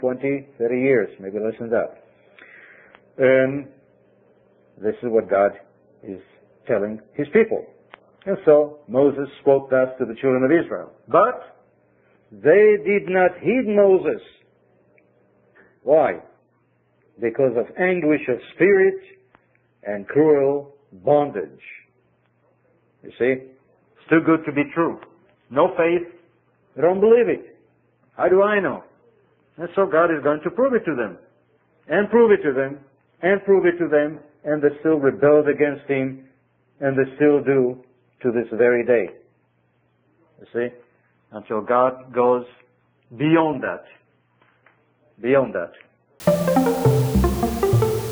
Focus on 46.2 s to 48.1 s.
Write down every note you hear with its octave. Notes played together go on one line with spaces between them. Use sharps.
F3 D5
C5
C4
A#4
C3 A4
C2
F4
A#3
G4
A#2
A4